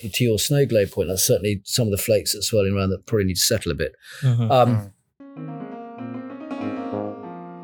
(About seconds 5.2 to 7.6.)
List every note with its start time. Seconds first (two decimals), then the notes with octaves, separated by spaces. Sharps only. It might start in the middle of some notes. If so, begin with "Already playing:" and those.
Already playing: C#4
5.36 D#3 C4
5.48 A#3
5.60 G#3
5.71 A#3
5.98 A#2 C4
6.14 C4
6.30 C#4
6.40 D#4
6.51 C#4
6.57 A#3
6.61 G#2 C4
6.76 A#3
6.92 G#2
7.23 F3